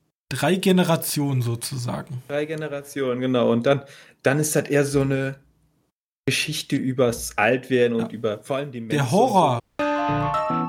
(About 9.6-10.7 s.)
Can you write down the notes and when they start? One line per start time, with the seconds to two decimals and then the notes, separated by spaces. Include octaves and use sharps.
9.79 D4 D5 A5 D#6 G6
9.96 F5 C6
10.08 A#1 D3 D#6
10.21 A5 C#6
10.34 D#5 E6
10.50 E3 B3 C#4